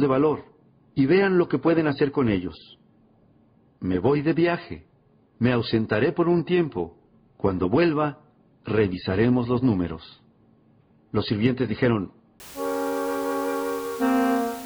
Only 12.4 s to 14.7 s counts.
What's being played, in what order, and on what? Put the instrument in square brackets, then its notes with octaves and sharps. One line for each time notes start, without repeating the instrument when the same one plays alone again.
[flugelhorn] C#4 [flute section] G4 A#4 C#6
[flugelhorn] A#3 [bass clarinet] C4